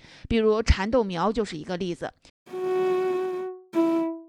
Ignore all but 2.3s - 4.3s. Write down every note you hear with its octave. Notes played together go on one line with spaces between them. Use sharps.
F#4
E4